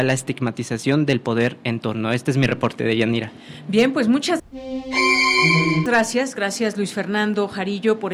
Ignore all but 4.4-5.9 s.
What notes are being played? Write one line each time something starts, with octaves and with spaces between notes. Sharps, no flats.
C4
F#4 C6 C#7 D7
D#3 E3